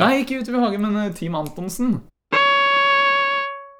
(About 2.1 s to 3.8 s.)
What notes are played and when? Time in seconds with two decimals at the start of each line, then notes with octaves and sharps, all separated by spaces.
2.32 C#5